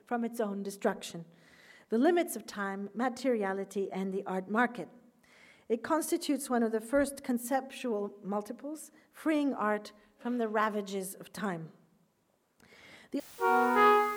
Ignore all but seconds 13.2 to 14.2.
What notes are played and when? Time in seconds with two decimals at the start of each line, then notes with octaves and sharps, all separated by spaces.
13.41 B3 F#4 A#4
13.74 G#4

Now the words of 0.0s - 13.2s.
from its own destruction the limits of time, materiality, and the art market. It constitutes one of the first conceptual multiples, freeing art from the ravages of time. The